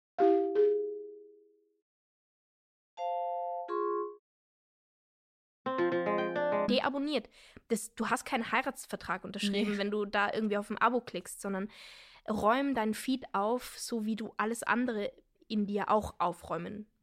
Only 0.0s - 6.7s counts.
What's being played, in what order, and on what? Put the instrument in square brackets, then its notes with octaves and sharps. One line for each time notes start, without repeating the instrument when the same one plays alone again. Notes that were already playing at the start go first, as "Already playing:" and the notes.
[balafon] E4 G4 F5
G#4
[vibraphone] C5 F5 A5
F4 G#4 C6 C#6
[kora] C4
F3
F3
G#3
G5
D4
G#3